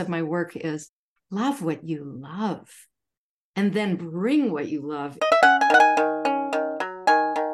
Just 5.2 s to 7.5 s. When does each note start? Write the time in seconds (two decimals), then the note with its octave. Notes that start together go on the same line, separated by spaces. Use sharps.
5.21 D#5
5.32 E5
5.43 C#4 F#5
5.61 G#5
5.70 D#3 F#5
5.80 G#5
5.97 D#3
6.25 C#4
6.53 D#3
6.80 F#3
7.07 D#3 G#5
7.36 D#3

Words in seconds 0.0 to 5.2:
of my work is love what you love and then bring what you love